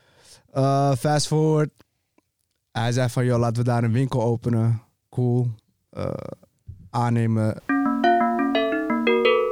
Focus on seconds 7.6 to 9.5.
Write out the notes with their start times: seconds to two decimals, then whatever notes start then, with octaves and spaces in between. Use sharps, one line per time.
7.69 C#4
7.86 A#3
8.04 F4 F5
8.20 A#3
8.39 C#4
8.55 A4 E5
8.72 D#4
8.90 A#3
9.07 F#4 A#4
9.25 A4 B4